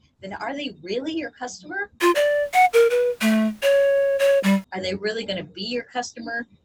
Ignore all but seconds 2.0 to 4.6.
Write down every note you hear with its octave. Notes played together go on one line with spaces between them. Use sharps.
F4
D5
F#5
A#4
B4
A3
C#5
C#5
G3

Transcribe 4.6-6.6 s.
Are they really going to be your customer